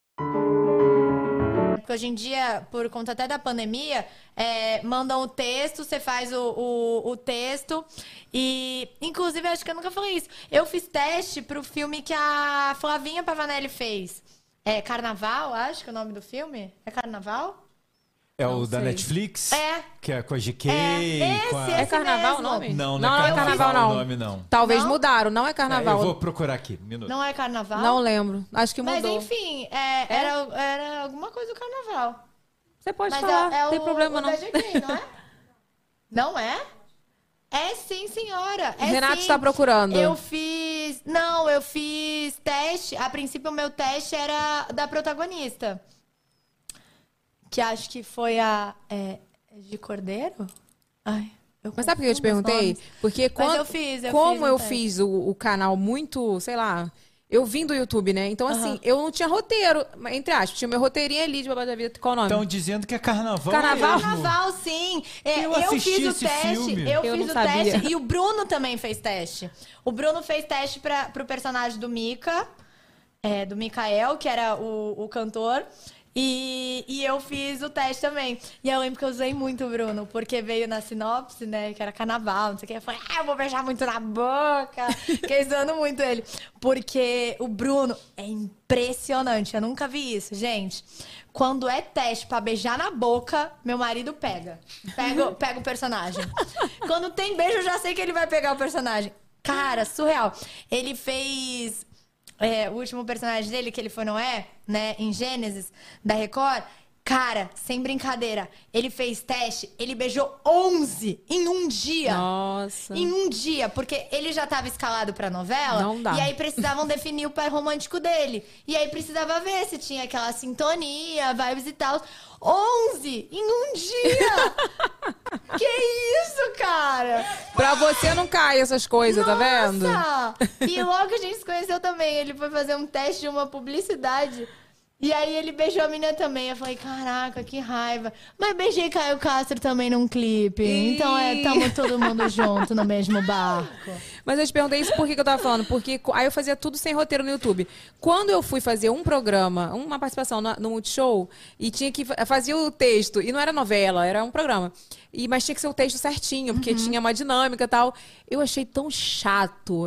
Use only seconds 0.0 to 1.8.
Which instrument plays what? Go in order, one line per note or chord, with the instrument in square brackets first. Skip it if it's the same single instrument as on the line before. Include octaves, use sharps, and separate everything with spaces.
[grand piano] D3 B5
G#3 D4
D3
G#3 D4
C#3 B5
G#3 C#4
C#3
G#3 C#4
A2
F#3 A3 D4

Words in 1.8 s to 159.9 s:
Porque hoje em dia, por conta até da pandemia, é, mandam o texto, você faz o, o, o texto. E, inclusive, acho que eu nunca falei isso. Eu fiz teste pro filme que a Flavinha Pavanelli fez. É Carnaval, acho que é o nome do filme. É Carnaval? É o Não da sei. Netflix? É. Que é com a GK, É, com a... esse, É esse carnaval o nome? Não, não, não é é carnaval não. o nome, não. Talvez Não? mudaram, não é É, carnaval. eu vou procurar aqui, minuto. Não é Carnaval? Não lembro. Acho que Mas mudou. enfim, é, Era, era alguma coisa do carnaval. Você pode Mas falar, é, é não tem o, problema o não. da GK, não é? não é? É sim, senhora. É Renato sim. está procurando. Eu fiz. Não, eu fiz teste. A princípio, o meu teste era da protagonista. Que acho que foi a. É, de Cordeiro? Ai. Eu Mas sabe por que eu te perguntei? nomes. Porque quando, eu fiz, eu como fiz eu fiz o, o canal muito, sei lá, eu vim do YouTube, né? Então, assim, eu não tinha roteiro, entre aspas, tinha meu roteirinho ali de Babá da Vida, qual o nome? Estão dizendo que é carnaval. Carnaval? mesmo. Carnaval, sim. É, Eu eu fiz o teste. filme. Eu, Eu fiz não o sabia. teste e o Bruno também fez teste. O Bruno fez teste para pro personagem do Mika, é, do Mikael, que era o, o cantor. E, e eu fiz o teste também. E eu lembro que eu usei muito o Bruno, porque veio na sinopse, né? Que era carnaval, não sei o que. Eu falei, ah, eu vou beijar muito na boca. Fiquei zoando muito ele. Porque o Bruno é impressionante. Eu nunca vi isso, gente. Quando é teste pra beijar na boca, meu marido pega. Pega, pega o personagem. Quando tem beijo, eu já sei que ele vai pegar o personagem. Cara, surreal. Ele fez é, o último personagem dele, que ele foi Noé, né, em Gênesis, da Record. Cara, sem brincadeira, ele fez teste, ele beijou 11 em um dia. Nossa. Em um dia, porque ele já estava escalado pra novela. Não dá. E aí precisavam definir o par romântico dele. E aí precisava ver se tinha aquela sintonia, vibes e tal. 11 em um dia! que isso, cara? Pra você não cair essas coisas, tá vendo? Nossa! E logo a gente se conheceu também. Ele foi fazer um teste de uma publicidade. E aí ele beijou a menina também. Eu falei, caraca, que raiva. Mas beijei Caio Castro também num clipe. Ih. Então é, tamo todo mundo junto no mesmo barco. Mas eu te perguntei isso por que que eu tava falando. Porque aí eu fazia tudo sem roteiro no YouTube. Quando eu fui fazer um programa, uma participação na- no Multishow, e tinha que fa- fazia o texto, e não era novela, era um programa. E, mas tinha que ser o texto certinho, porque tinha uma dinâmica e tal. Eu achei tão chato.